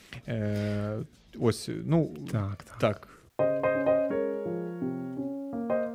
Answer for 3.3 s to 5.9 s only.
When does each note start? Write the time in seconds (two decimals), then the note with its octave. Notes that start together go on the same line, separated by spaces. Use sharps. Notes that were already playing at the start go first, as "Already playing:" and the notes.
3.39 C#3 C5 D#5
3.63 C5 D#5
3.75 C#4
3.86 C5 D#5
4.10 G#3 A#4 C#5
4.45 F3
4.82 C3
5.17 C#4
5.53 A#3
5.70 C5 D#5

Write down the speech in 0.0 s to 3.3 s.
Е, ось, ну Так, так. так.